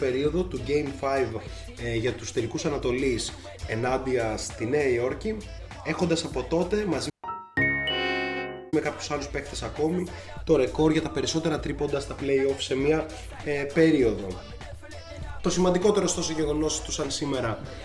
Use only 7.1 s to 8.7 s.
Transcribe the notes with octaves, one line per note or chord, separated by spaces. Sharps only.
A#5 E6
C#2 A#6 C#7
C4 F#4 F#7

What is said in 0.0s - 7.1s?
περίοδο του Game 5 ε, για τους τελικούς Ανατολής ενάντια στη Νέα Υόρκη έχοντας από τότε μαζί